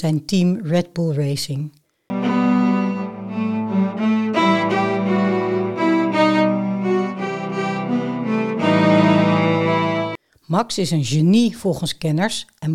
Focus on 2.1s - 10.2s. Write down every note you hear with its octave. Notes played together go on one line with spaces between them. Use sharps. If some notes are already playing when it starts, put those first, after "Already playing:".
Already playing: B2 G3
B3
A2 G3
A3
G3
A3
A2 E3 G3 E4
G4
F#4
B2 G3 E4
D#4
F#4
C3 E3 G3 G4
G4
B3
A3
A2 E3 G3 D#4
E4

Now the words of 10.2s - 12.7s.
Max is een genie volgens kenners en